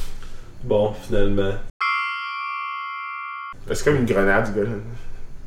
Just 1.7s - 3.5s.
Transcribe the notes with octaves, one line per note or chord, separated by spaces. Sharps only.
C#6 D6 E6 F6 C7 D7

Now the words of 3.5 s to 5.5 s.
C'est comme une grenade, ce gars-là.